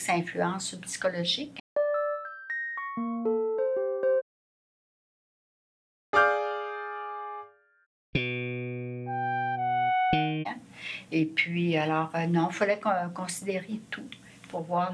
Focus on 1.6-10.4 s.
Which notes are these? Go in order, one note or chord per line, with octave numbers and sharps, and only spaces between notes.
D5
E6
G6
A#6
C#6
A#3
A4
C5
G4
C5
G#4 D5 F5 D6 F6 G6
B2
G5
F#5
D#3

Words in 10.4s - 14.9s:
hein. Et puis, alors, euh, non, il fallait con- considérer tout pour voir